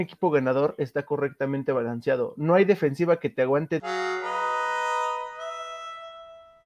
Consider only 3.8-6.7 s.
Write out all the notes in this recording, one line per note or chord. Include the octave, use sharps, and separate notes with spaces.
F#3 G#4 F5
B4 D#5 A#5
E5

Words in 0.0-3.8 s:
equipo ganador está correctamente balanceado. No hay defensiva que te aguante